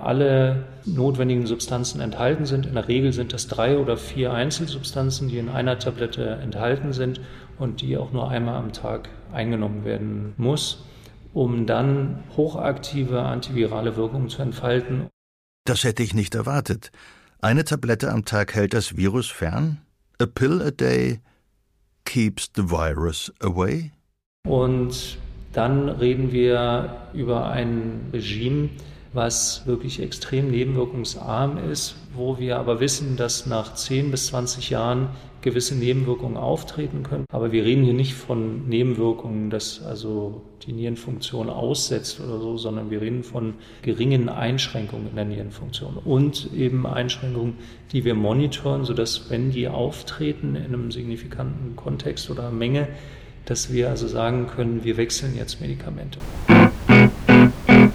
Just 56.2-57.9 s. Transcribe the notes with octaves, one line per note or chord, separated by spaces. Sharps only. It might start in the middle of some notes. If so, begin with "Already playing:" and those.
A2 F3 B3
B2 G#3 B3
B2 G#3 B3
B2 G#3 B3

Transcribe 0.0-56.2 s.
alle notwendigen Substanzen enthalten sind. In der Regel sind das drei oder vier Einzelsubstanzen, die in einer Tablette enthalten sind und die auch nur einmal am Tag eingenommen werden muss um dann hochaktive antivirale Wirkungen zu entfalten. Das hätte ich nicht erwartet. Eine Tablette am Tag hält das Virus fern? A pill a day keeps the virus away? Und dann reden wir über ein Regime, was wirklich extrem nebenwirkungsarm ist, wo wir aber wissen, dass nach 10 bis 20 Jahren gewisse Nebenwirkungen auftreten können. Aber wir reden hier nicht von Nebenwirkungen, dass also die Nierenfunktion aussetzt oder so, sondern wir reden von geringen Einschränkungen in der Nierenfunktion und eben Einschränkungen, die wir monitoren, sodass wenn die auftreten in einem signifikanten Kontext oder Menge, dass wir also sagen können, wir wechseln jetzt Medikamente